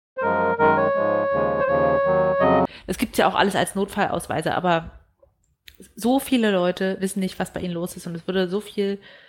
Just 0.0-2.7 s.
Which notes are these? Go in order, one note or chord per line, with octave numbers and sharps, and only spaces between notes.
C5
F#2 F3 G#3 A#4
F#2 D#3 G#3 A#4
C#5
G#2 F3 G#3
D#2 C#3 F3 G#3
C5
D#2 C#3 F3 C#5
D#2 D#3 F#3
F2 C#3 F#3 D#5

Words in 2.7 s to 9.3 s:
Das gibt's ja auch alles als Notfallausweise, aber so viele Leute wissen nicht, was bei ihnen los ist und es würde so viel